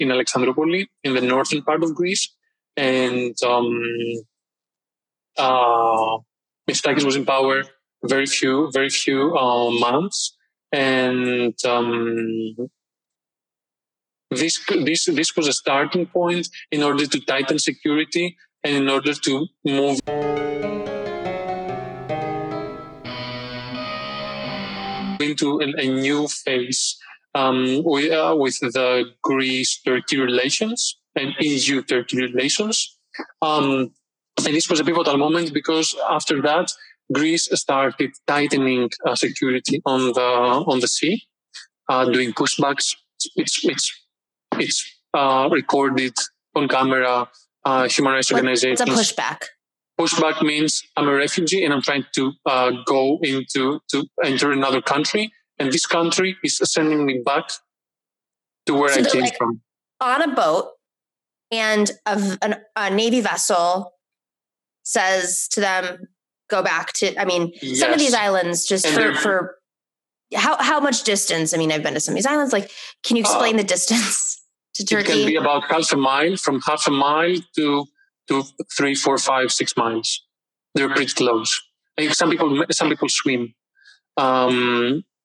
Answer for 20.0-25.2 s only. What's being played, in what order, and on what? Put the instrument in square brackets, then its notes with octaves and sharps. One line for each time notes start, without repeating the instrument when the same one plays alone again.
[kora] D3
G#4
F#5
G#3
C#4
F4
F#3
F#4
C3
D#3
G#4
E4
[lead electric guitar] B2 B3
C#2 D#5
G3 B3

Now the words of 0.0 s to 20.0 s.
in Alexandroupoli, in the northern part of Greece and um, uh, Mitsotakis was in power very few, very few uh, months, and um, this this this was a starting point in order to tighten security and in order to move